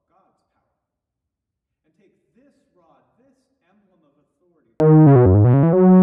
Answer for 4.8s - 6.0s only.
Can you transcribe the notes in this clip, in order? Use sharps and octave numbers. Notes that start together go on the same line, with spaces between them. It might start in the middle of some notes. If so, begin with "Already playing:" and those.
Already playing: D#3
C#3
B2
F#2
G#2
B2
C#3
E3
F#3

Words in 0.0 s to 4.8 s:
God's power. And take this rod, this emblem of authority